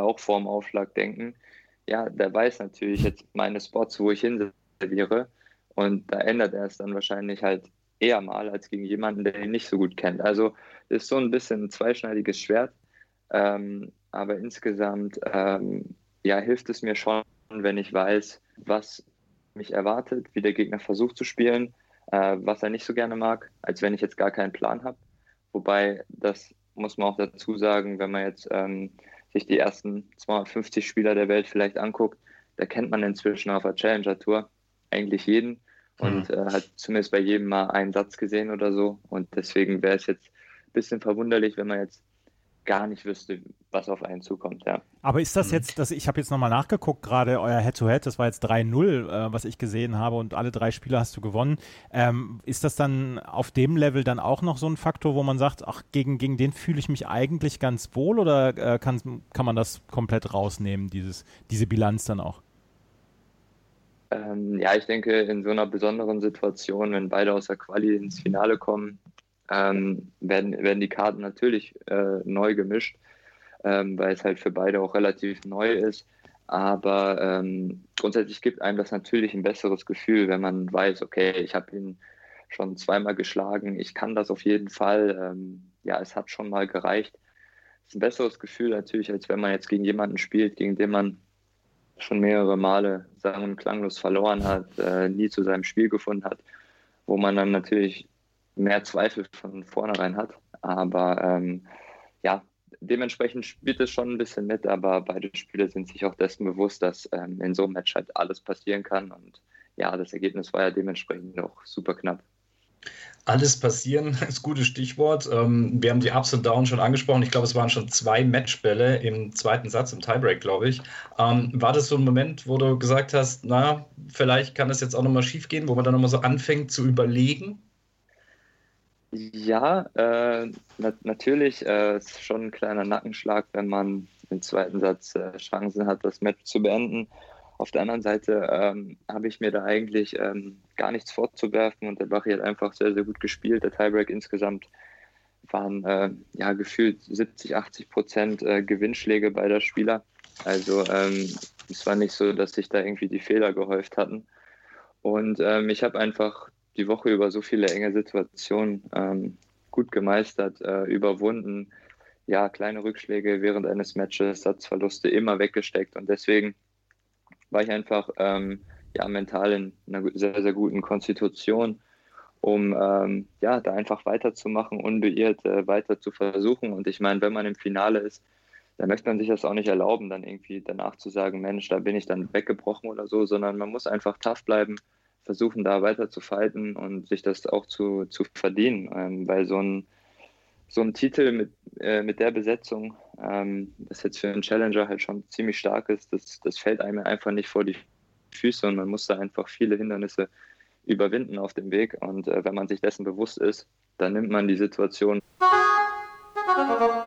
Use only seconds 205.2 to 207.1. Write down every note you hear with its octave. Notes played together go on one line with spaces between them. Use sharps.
F#4
G#4
G#4
F#4
C#4
A#3
A#3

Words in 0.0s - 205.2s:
auch vorm Aufschlag denken, ja, der weiß natürlich jetzt meine Spots, wo ich hinserviere und da ändert er es dann wahrscheinlich halt eher mal als gegen jemanden, der ihn nicht so gut kennt. Also ist so ein bisschen ein zweischneidiges Schwert, ähm, aber insgesamt ähm, ja, hilft es mir schon, wenn ich weiß, was mich erwartet, wie der Gegner versucht zu spielen, äh, was er nicht so gerne mag, als wenn ich jetzt gar keinen Plan habe. Wobei, das muss man auch dazu sagen, wenn man jetzt ähm, sich die ersten 250 Spieler der Welt vielleicht anguckt, da kennt man inzwischen auf der Challenger Tour eigentlich jeden und mhm. äh, hat zumindest bei jedem mal einen Satz gesehen oder so. Und deswegen wäre es jetzt ein bisschen verwunderlich, wenn man jetzt gar nicht wüsste, was auf einen zukommt, ja. Aber ist das mhm. jetzt, das, ich habe jetzt nochmal nachgeguckt, gerade euer Head-to-Head, -Head, das war jetzt 3-0, äh, was ich gesehen habe und alle drei Spiele hast du gewonnen. Ähm, ist das dann auf dem Level dann auch noch so ein Faktor, wo man sagt, ach, gegen, gegen den fühle ich mich eigentlich ganz wohl oder äh, kann, kann man das komplett rausnehmen, dieses, diese Bilanz dann auch? Ähm, ja, ich denke, in so einer besonderen Situation, wenn beide aus der Quali ins Finale kommen, ähm, werden, werden die Karten natürlich äh, neu gemischt, ähm, weil es halt für beide auch relativ neu ist. Aber ähm, grundsätzlich gibt einem das natürlich ein besseres Gefühl, wenn man weiß, okay, ich habe ihn schon zweimal geschlagen, ich kann das auf jeden Fall. Ähm, ja, es hat schon mal gereicht. Es ist ein besseres Gefühl natürlich, als wenn man jetzt gegen jemanden spielt, gegen den man schon mehrere Male sang- und klanglos verloren hat, äh, nie zu seinem Spiel gefunden hat, wo man dann natürlich mehr Zweifel von vornherein hat. Aber ähm, ja, dementsprechend spielt es schon ein bisschen mit, aber beide Spieler sind sich auch dessen bewusst, dass ähm, in so einem Match halt alles passieren kann. Und ja, das Ergebnis war ja dementsprechend auch super knapp. Alles passieren ist ein gutes Stichwort. Ähm, wir haben die Ups und Downs schon angesprochen. Ich glaube, es waren schon zwei Matchbälle im zweiten Satz, im Tiebreak, glaube ich. Ähm, war das so ein Moment, wo du gesagt hast, na, vielleicht kann das jetzt auch nochmal schief gehen, wo man dann nochmal so anfängt zu überlegen? Ja, äh, na natürlich äh, ist schon ein kleiner Nackenschlag, wenn man im zweiten Satz äh, Chancen hat, das Match zu beenden. Auf der anderen Seite ähm, habe ich mir da eigentlich ähm, gar nichts vorzuwerfen und der Bach hat einfach sehr, sehr gut gespielt. Der Tiebreak insgesamt waren äh, ja gefühlt 70, 80 Prozent äh, Gewinnschläge beider Spieler. Also ähm, es war nicht so, dass sich da irgendwie die Fehler gehäuft hatten. Und ähm, ich habe einfach die Woche über so viele enge Situationen ähm, gut gemeistert, äh, überwunden. Ja, kleine Rückschläge während eines Matches, Satzverluste immer weggesteckt und deswegen war ich einfach ähm, ja, mental in einer sehr, sehr guten Konstitution, um ähm, ja, da einfach weiterzumachen, unbeirrt äh, weiter zu versuchen. Und ich meine, wenn man im Finale ist, dann möchte man sich das auch nicht erlauben, dann irgendwie danach zu sagen, Mensch, da bin ich dann weggebrochen oder so, sondern man muss einfach tough bleiben, versuchen da weiter zu fighten und sich das auch zu, zu verdienen. Ähm, weil so ein, so ein Titel mit, äh, mit der Besetzung, ähm, das jetzt für einen Challenger halt schon ziemlich stark ist, das, das fällt einem einfach nicht vor die Füße und man muss da einfach viele Hindernisse überwinden auf dem Weg. Und äh, wenn man sich dessen bewusst ist, dann nimmt man die Situation